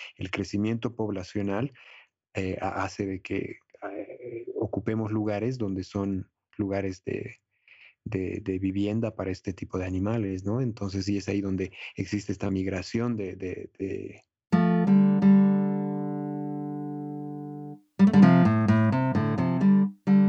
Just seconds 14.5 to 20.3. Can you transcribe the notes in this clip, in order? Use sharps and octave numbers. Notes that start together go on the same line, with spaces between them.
F3 A3
D3 G3
D3 G3
G3
A3
D3 G3
C3 F3
A2
A2
C3
A2 D3
C3 F3
D3 G3
D3 G3